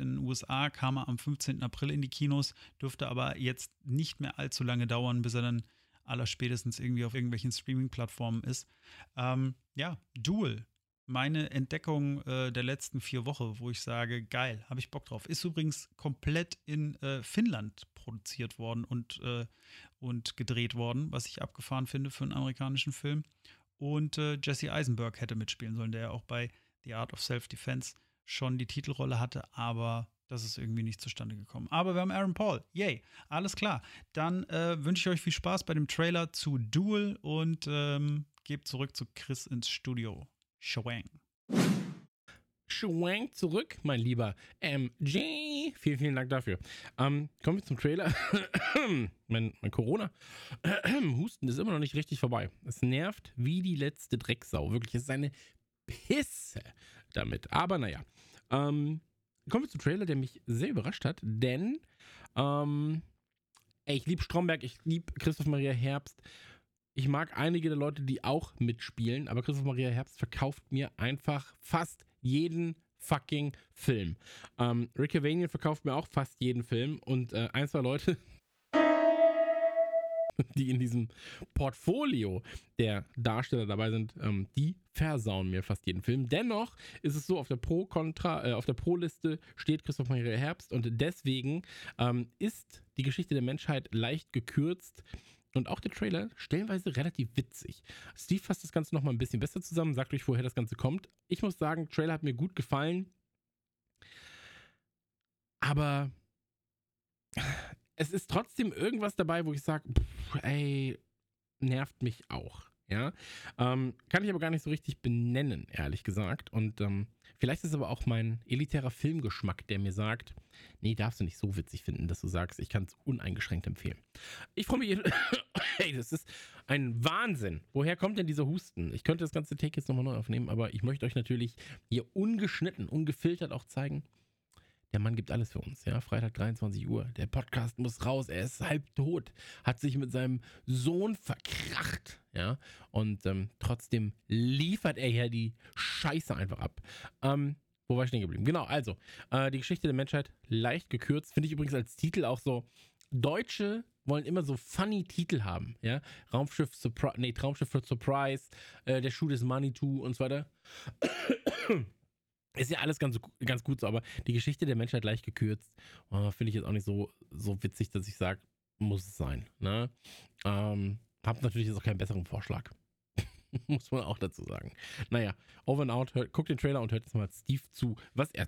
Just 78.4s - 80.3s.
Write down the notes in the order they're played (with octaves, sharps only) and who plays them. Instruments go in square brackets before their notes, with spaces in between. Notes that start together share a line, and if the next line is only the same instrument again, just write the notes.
[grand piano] C#4 D#4 E4 [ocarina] E5